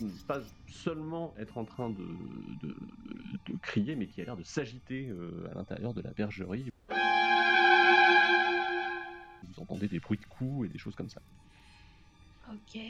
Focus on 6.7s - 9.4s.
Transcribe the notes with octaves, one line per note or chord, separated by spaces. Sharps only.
F4 G5 G#5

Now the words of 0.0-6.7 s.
pas, seulement être en train de, de- de crier, mais qui a l'air de s'agiter euh, à l'intérieur de la bergerie.